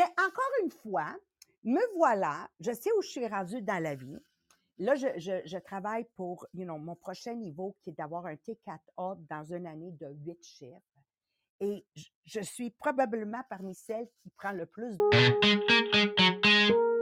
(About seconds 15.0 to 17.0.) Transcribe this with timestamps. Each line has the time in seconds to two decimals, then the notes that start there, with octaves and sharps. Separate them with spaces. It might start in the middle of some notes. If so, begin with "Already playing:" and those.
Already playing: G#4
15.13 A#2
15.18 B2
15.43 G#3
15.70 A#3
15.94 G#3
16.19 F#3
16.44 G#3
16.69 A#4